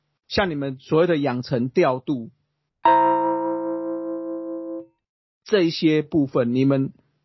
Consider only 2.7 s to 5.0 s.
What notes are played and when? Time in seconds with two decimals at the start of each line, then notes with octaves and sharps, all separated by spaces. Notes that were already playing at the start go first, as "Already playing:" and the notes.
2.85 E4 C5 A#5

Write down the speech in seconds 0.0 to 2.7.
像你们所谓的养成调度